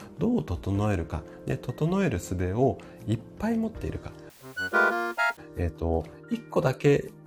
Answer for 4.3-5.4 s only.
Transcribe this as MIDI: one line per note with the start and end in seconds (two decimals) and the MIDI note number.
4.42 4.51 48
4.57 4.67 42
4.57 4.67 90
4.73 4.89 56
4.73 4.89 57
4.73 4.89 65
4.73 4.89 67
4.73 4.89 70
4.73 4.89 71
4.90 5.11 58
4.90 5.11 65
5.18 5.29 76
5.18 5.29 77
5.18 5.29 80
5.18 5.29 82
5.18 5.29 89